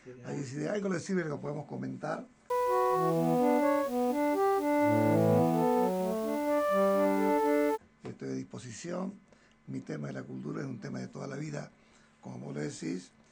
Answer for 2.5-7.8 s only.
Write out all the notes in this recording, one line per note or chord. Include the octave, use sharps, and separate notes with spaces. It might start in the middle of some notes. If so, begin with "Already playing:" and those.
Already playing: B4
F#4
E3
B3
D4
C#5
B3
D4
G4
D4
A2
E3
B3
A4
F#3
A3
D4
D5
G3
D4
A4
D4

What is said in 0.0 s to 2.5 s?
Ahí, si de algo les sirve, lo podemos comentar.